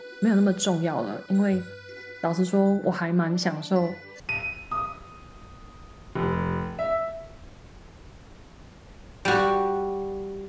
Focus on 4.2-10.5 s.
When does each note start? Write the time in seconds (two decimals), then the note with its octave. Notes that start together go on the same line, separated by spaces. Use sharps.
4.29 D#7
4.71 D#6
6.15 F1
6.79 E5
9.25 G3 F#4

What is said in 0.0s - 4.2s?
没有那么重要了。因为老实说，我还蛮享受